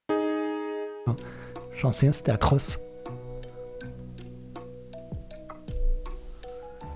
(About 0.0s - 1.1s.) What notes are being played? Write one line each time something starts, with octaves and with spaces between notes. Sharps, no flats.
D#4 G#4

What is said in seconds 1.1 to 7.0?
Hein. J'en sais rien, c'était atroce.